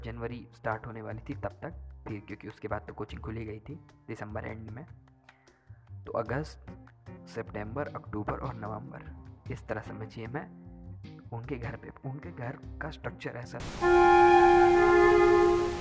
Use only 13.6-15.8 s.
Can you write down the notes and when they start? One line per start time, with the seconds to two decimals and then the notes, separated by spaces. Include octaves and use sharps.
13.82 F4 G5 G#5
14.77 G#4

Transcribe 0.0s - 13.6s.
जनवरी स्टार्ट होने वाली थी तब तक, फिर क्योंकि उसके बाद तो कोचिंग खुली गई थी दिसंबर एंड में। तो अगस्त, सितंबर, अक्टूबर और नवंबर, इस तरह समझिए मैं उनके घर पे, उनके घर का स्ट्रक्चर ऐसा